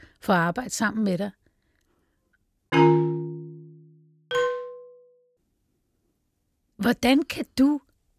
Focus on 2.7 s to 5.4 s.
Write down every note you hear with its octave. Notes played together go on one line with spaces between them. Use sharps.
D#3 C#4 F4 A#4 G#5 A#5
B4 C6